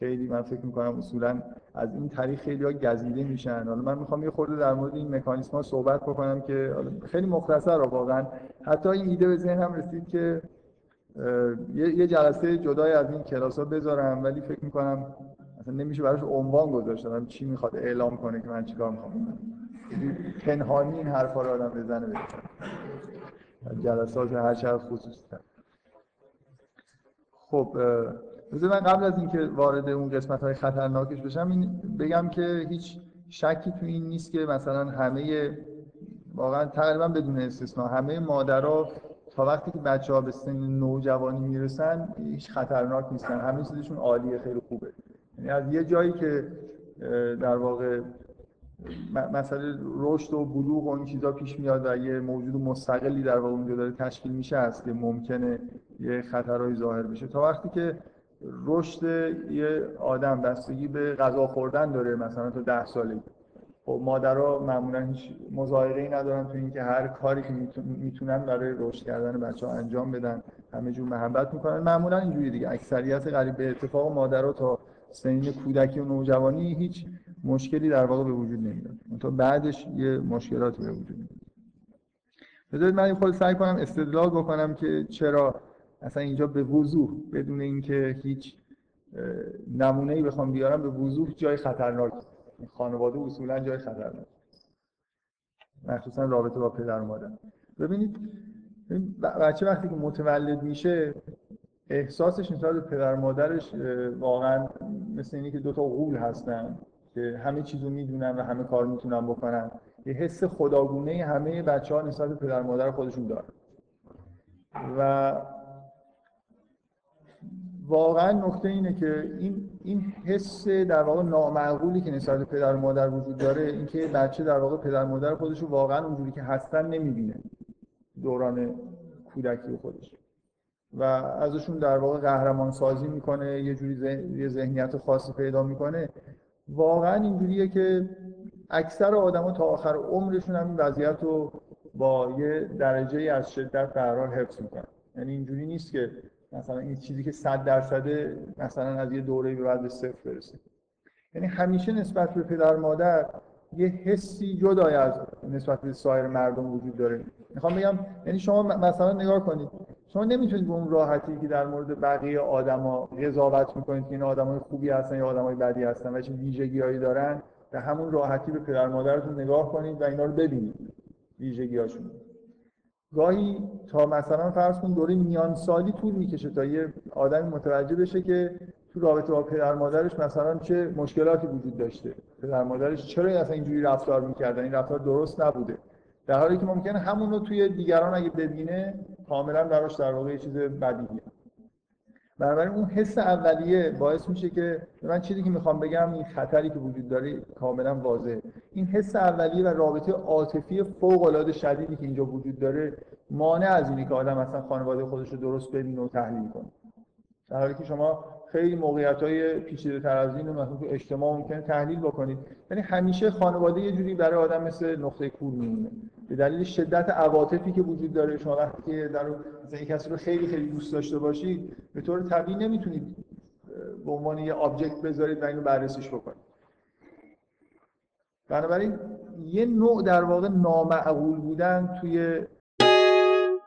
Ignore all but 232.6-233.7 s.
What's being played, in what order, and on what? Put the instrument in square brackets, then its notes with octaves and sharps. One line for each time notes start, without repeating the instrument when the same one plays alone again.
[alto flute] F#4 [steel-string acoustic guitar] G#4 [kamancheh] D#5 G#5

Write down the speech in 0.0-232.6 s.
خیلی من فکر می‌کنم اصولا از این طریق خیلی ها گزیده میشن. حالا من می‌خوام یه خورده در مورد این مکانیسم ها صحبت بکنم که خیلی مختصر واقعا حتی این ایده به ذهنم رسید که یه جلسه جدای از این کلاس ها بذارم ولی فکر می‌کنم اصلا نمیشه براش عنوان گذاشتم چی می‌خواد اعلام کنه که من چیکار می‌خوام. کنم پنهانی این حرفا رو آدم بزنه جلسات هر چه خصوصی خب بذار من قبل از اینکه وارد اون قسمت های خطرناکش بشم این بگم که هیچ شکی تو این نیست که مثلا همه واقعا تقریبا بدون استثنا همه مادرها تا وقتی که بچه ها به سن نوجوانی می‌رسن هیچ خطرناک نیستن. همه چیزشون عالیه خیلی خوبه. یعنی از یه جایی که در واقع مسئله رشد و بلوغ و این چیزا پیش میاد و یه موجود مستقلی در واقع اونجا داره تشکیل میشه است که ممکنه یه خطرهایی ظاهر بشه. تا وقتی که رشد یه آدم بستگی به غذا خوردن داره مثلا تا ده سالگی خب مادرها معمولا هیچ مظاهره ای ندارن تو اینکه هر کاری که می‌تونن برای رشد کردن بچه ها انجام بدن همه جور محبت می‌کنن. معمولا اینجوری دیگه. اکثریت قریب به اتفاق مادرها تا سنین کودکی و نوجوانی هیچ مشکلی در واقع به وجود نمیاد. تا بعدش یه مشکلاتی به وجود میاد. بذارید من خود سعی کنم استدلال بکنم که چرا اصلا اینجا به وضوح بدون اینکه هیچ نمونه ای بخوام بیارم به وضوح جای خطرناک. خانواده اصولا جای خطرناک. مخصوصا رابطه با پدر و مادر. ببینید بچه وقتی که متولد میشه احساسش نسبت به پدر و مادرش واقعا مثل اینه که دو تا غول هستن که همه چیزو می‌دونن و همه کار می‌تونن بکنن. یه حس خداگونه همه بچه ها نسبت به پدر و مادر خودشون دارن. و واقعا نکته اینه که این این حس در واقع نامعقولی که نسبت پدر و مادر وجود داره اینکه بچه در واقع پدر و مادر خودش رو واقعا اونجوری که هستن نمی‌بینه دوران کودکی خودش. و ازشون در واقع قهرمان سازی می‌کنه یه جوری یه ذهنیت خاصی پیدا می‌کنه. واقعا اینجوریه که اکثر آدما تا آخر عمرشون هم این وضعیت رو با یه درجه از شدت قرار حفظ می‌کنن. یعنی اینجوری نیست که مثلا این چیزی که 100 درصد مثلا از یه دوره به بعد به صفر برسه. یعنی همیشه نسبت به پدر مادر یه حسی جدای از نسبت به سایر مردم وجود داره. می‌خوام بگم یعنی شما مثلا نگاه کنید شما نمی‌تونید به اون راحتی که در مورد بقیه آدما قضاوت می‌کنید که این آدمای خوبی هستن یا آدمای بدی هستن و چه ویژگیهایی دارن به همون راحتی به پدر مادرتون نگاه کنید و اینا رو ببینید. ویژگیهاشون. گاهی تا مثلا فرض کن دوره میان سالی طول می‌کشه تا یه آدمی متوجه بشه که تو رابطه با پدر مادرش مثلا چه مشکلاتی وجود داشته. پدر مادرش چرا اصلا اینجوری رفتار می‌کردن؟ این رفتار درست نبوده. در حالی که ممکنه همون رو توی دیگران اگه ببینه کاملا براش در واقع چیز بدیهیه. بنابراین اون حس اولیه باعث میشه که من چیزی که می‌خوام بگم این خطری که وجود داره کاملا واضحه. این حس اولیه و رابطه عاطفی فوق العاده شدیدی که اینجا وجود داره مانع از اینه که آدم اصلا خانواده خودش رو درست ببینه و تحلیل کنه. در حالی که شما خیلی موقعیت های پیچیده تر از این مثلا تو اجتماع ممکنه تحلیل بکنید. یعنی همیشه خانواده یه جوری برای آدم مثل نقطه کور میمونه. به دلیل شدت عواطفی که وجود داره شما وقتی در مثلا کسی رو خیلی خیلی دوست داشته باشید به طور طبیعی نمی‌تونید به عنوان یه آبجکت بذارید و اینو بررسیش بکنید. بنابراین یه نوع در واقع نامعقول بودن توی